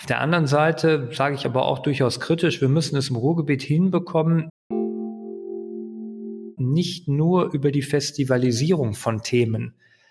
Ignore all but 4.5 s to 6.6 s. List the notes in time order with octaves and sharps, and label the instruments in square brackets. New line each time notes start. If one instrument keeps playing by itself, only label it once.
[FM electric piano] A3 F4 G4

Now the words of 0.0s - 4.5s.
der anderen Seite sage ich aber auch durchaus kritisch, wir müssen es im Ruhrgebiet hinbekommen,